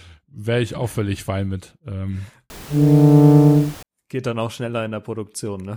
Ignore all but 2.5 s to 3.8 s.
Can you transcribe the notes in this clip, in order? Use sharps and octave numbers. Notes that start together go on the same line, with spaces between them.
D3 D#3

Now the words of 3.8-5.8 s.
Geht dann auch schneller in der Produktion, ne?